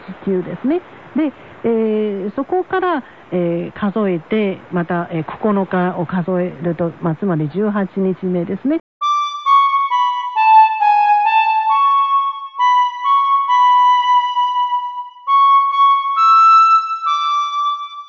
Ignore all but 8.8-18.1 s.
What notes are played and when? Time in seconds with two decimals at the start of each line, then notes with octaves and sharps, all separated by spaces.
9.01 D6
9.46 C#6
9.90 B5
10.35 A5
10.80 G#5
11.25 A5
11.69 C#6
12.59 B5
13.04 C#6
13.48 B5
15.27 C#6
15.71 C#6
16.16 E6
17.06 D6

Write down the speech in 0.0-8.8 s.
19ですね。で、えーそこから、えー数えて、また、えー9日を数えると、まあ、つまり18日目ですね。